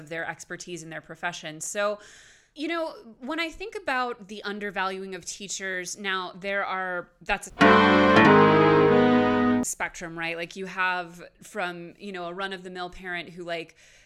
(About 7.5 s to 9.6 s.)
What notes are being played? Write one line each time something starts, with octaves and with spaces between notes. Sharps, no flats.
G2 A3 D4 F#4 A4 C5
A2
G#2 D#3 G#3 C4 E4 G#4
G#3 B3 D#4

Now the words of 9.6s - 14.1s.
spectrum, right? Like you have from, you know, a run of the mill parent who like